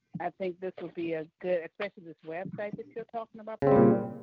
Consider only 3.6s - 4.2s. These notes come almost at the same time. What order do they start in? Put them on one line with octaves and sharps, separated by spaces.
C#3 C4 G3 A#2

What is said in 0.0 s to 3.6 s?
I think this will be a good, especially this website that you're talking about.